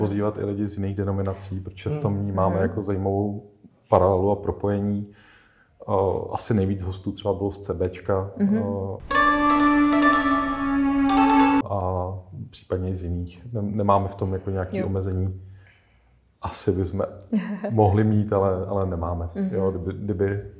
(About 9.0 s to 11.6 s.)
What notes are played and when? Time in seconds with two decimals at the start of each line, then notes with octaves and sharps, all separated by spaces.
9.11 C#5
9.15 D4 D5
9.50 E5
9.60 D5
9.92 E5
10.02 C#4 D5
10.13 E5
10.50 C#4
11.09 G4
11.17 A4
11.30 A4
11.39 B4